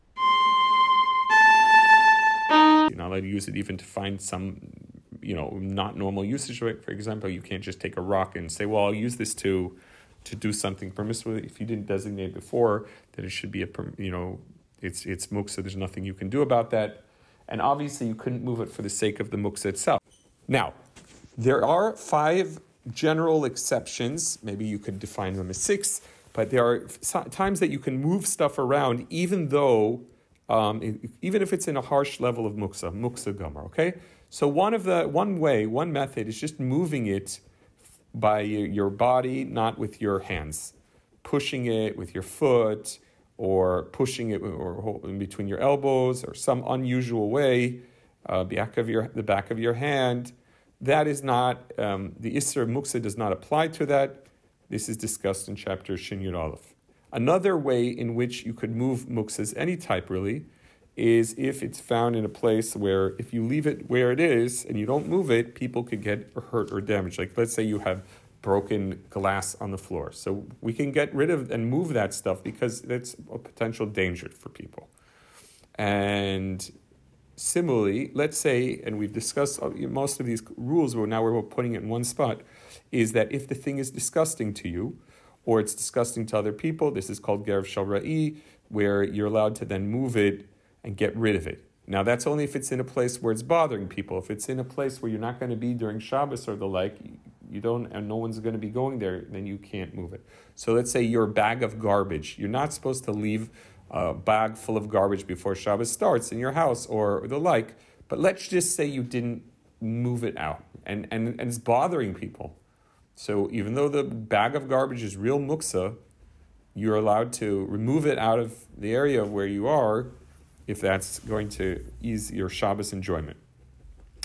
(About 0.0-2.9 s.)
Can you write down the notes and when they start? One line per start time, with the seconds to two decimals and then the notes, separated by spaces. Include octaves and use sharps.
0.20 C6
1.31 A5
2.50 D#4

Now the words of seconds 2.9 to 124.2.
You're not allowed to use it even to find some, you know, not normal usage. of it. For example, you can't just take a rock and say, "Well, I'll use this to to do something permissible." If you didn't designate before that it should be a, you know, it's it's muksa. There's nothing you can do about that. And obviously, you couldn't move it for the sake of the muksa itself. Now, there are five general exceptions. Maybe you could define them as six but there are times that you can move stuff around, even though, um, even if it's in a harsh level of muksa, muksa chamor. Okay, so one of the one way, one method is just moving it by your body, not with your hands, pushing it with your foot, or pushing it or in between your elbows, or some unusual way, uh, back of your the back of your hand. That is not um, the Isser Muksa does not apply to that. This is discussed in chapter Shin Yud Aleph. Another way in which you could move muksas, any type really, is if it's found in a place where if you leave it where it is and you don't move it, people could get hurt or damaged. Like let's say you have broken glass on the floor. So we can get rid of and move that stuff because that's a potential danger for people. And similarly, let's say, and we've discussed uh, most of these rules, but now we're putting it in one spot is that if the thing is disgusting to you, or it's disgusting to other people, this is called Graf Shel Re'i, where you're allowed to then move it and get rid of it. Now, that's only if it's in a place where it's bothering people. If it's in a place where you're not going to be during Shabbos or the like, you don't, and no one's going to be going there, then you can't move it. So let's say your bag of garbage. You're not supposed to leave a bag full of garbage before Shabbos starts in your house or the like. But let's just say you didn't move it out, and, and, and it's bothering people. So even though the bag of garbage is real muksa, you're allowed to remove it out of the area where you are if that's goy to ease your Shabbos enjoyment